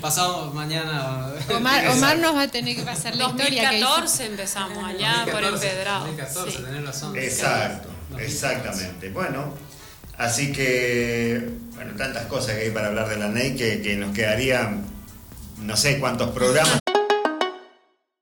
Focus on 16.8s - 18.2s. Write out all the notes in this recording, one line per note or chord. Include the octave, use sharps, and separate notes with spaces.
F#4
G#4
G#4
D#4
F#4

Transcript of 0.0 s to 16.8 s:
pasado mañana. Omar. Omar nos va a tener que pasar la historia que hizo. 2014 empezamos allá por 2014, Empedrado. 2014, Sí. tenés razón. Exacto, 2014. exactamente. Bueno, así que, bueno, tantas cosas que hay para hablar de la NEI que, que nos quedarían, no sé cuántos programas